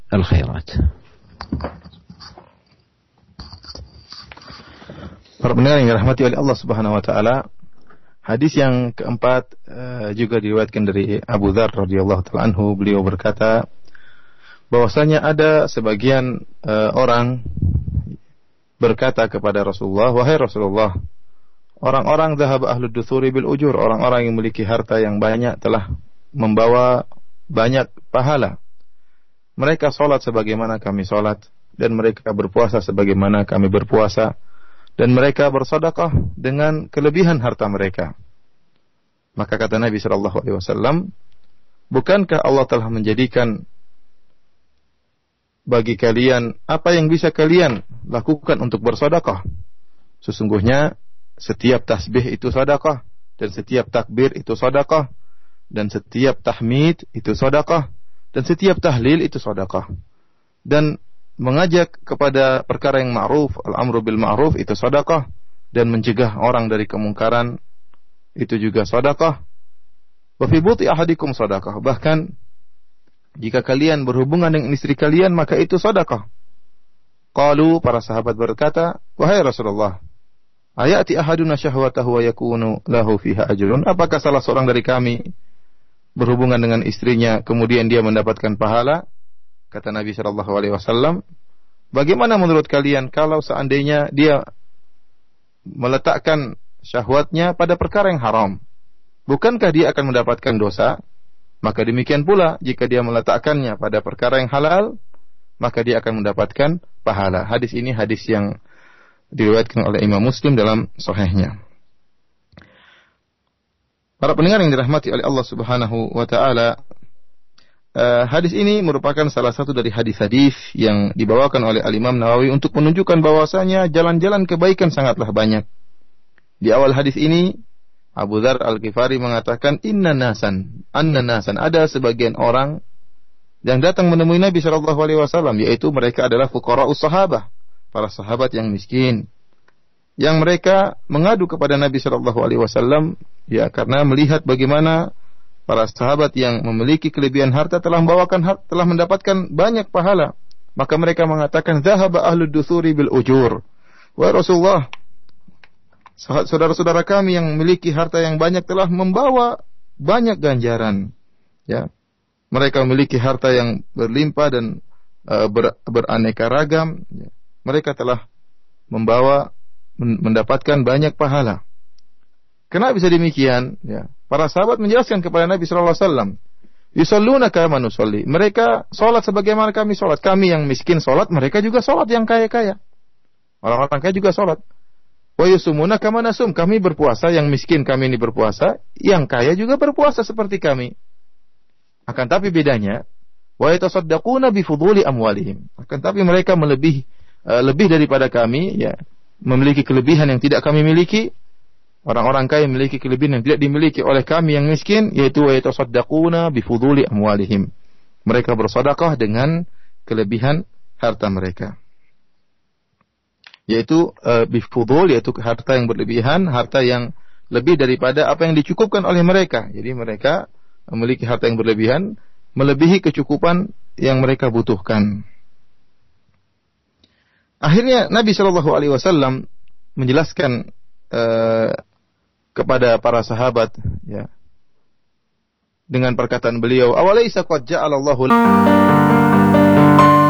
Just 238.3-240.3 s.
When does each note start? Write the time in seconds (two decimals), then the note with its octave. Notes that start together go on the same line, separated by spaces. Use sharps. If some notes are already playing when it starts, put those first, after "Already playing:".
Already playing: A#3 D6
238.45 G2
238.66 D4
238.88 D3
239.10 A#3
239.33 G2
239.54 D4
239.77 D3
239.98 D4 C6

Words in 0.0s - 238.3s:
الخيرات. ربنا رحمتي الله سبحانه وتعالى Hadis yang keempat uh, juga diriwayatkan dari Abu Dzar radhiyallahu taala anhu beliau berkata bahwasanya ada sebagian uh, orang berkata kepada Rasulullah, "Wahai Rasulullah, orang-orang zahab ahlu duthuri bil ujur, orang-orang yang memiliki harta yang banyak telah membawa banyak pahala. Mereka sholat sebagaimana kami sholat, dan mereka berpuasa sebagaimana kami berpuasa." dan mereka bersedekah dengan kelebihan harta mereka. Maka kata Nabi Shallallahu Alaihi Wasallam, bukankah Allah telah menjadikan bagi kalian apa yang bisa kalian lakukan untuk bersedekah? Sesungguhnya setiap tasbih itu sedekah dan setiap takbir itu sedekah dan setiap tahmid itu sedekah dan setiap tahlil itu sedekah. Dan mengajak kepada perkara yang ma'ruf, al-amru bil ma'ruf itu sedekah dan mencegah orang dari kemungkaran itu juga sedekah. Wa ahadikum. Bahkan jika kalian berhubungan dengan istri kalian maka itu sedekah. Qalu para sahabat berkata, "Wahai Rasulullah, Ayati ahaduna syahwatahu wa yakunu lahu fiha ajrun. Apakah salah seorang dari kami berhubungan dengan istrinya kemudian dia mendapatkan pahala? Kata Nabi Shallallahu alaihi wasallam, bagaimana menurut kalian kalau seandainya dia meletakkan syahwatnya pada perkara yang haram? Bukankah dia akan mendapatkan dosa? Maka demikian pula jika dia meletakkannya pada perkara yang halal, maka dia akan mendapatkan pahala. Hadis ini hadis yang diriwayatkan oleh Imam Muslim dalam sahihnya. Para pendengar yang dirahmati oleh Allah Subhanahu wa taala, uh, hadis ini merupakan salah satu dari hadis-hadis yang dibawakan oleh Al Imam Nawawi untuk menunjukkan bahwasanya jalan-jalan kebaikan sangatlah banyak. Di awal hadis ini Abu Dhar Al-Ghifari mengatakan inna nasan, anna nasan ada sebagian orang yang datang menemui Nabi Shallallahu alaihi wasallam yaitu mereka adalah fuqara sahabah, para sahabat yang miskin. Yang mereka mengadu kepada Nabi Shallallahu alaihi wasallam ya karena melihat bagaimana para sahabat yang memiliki kelebihan harta telah membawakan telah mendapatkan banyak pahala. Maka mereka mengatakan zahaba ahlu dusuri bil ujur. Wa Rasulullah, saudara-saudara kami yang memiliki harta yang banyak telah membawa banyak ganjaran. Ya. Mereka memiliki harta yang berlimpah dan uh, ber, beraneka ragam. Ya. Mereka telah membawa mendapatkan banyak pahala. Kenapa bisa demikian? Ya. Para sahabat menjelaskan kepada Nabi Shallallahu Alaihi Wasallam, Yusalluna kama nusalli. Mereka sholat sebagaimana kami sholat. Kami yang miskin sholat, mereka juga sholat yang kaya-kaya. Orang-orang kaya juga sholat. Wa yusumuna kama nasum. Kami berpuasa, yang miskin kami ini berpuasa, yang kaya juga berpuasa seperti kami. Akan tapi bedanya, wa yatasaddaquna bi fuduli amwalihim. Akan tapi mereka melebih uh, lebih daripada kami ya, memiliki kelebihan yang tidak kami miliki. Orang-orang kaya memiliki kelebihan yang tidak dimiliki oleh kami yang miskin, yaitu wa yatasaddaquna bi fuduli amwalihim. Mereka bersedekah dengan kelebihan harta mereka yaitu uh, bifudul yaitu harta yang berlebihan, harta yang lebih daripada apa yang dicukupkan oleh mereka. Jadi mereka memiliki harta yang berlebihan melebihi kecukupan yang mereka butuhkan. Akhirnya Nabi Shallallahu Alaihi Wasallam menjelaskan uh, kepada para sahabat, ya, dengan perkataan beliau, "Awalaisa qad ja'alallahu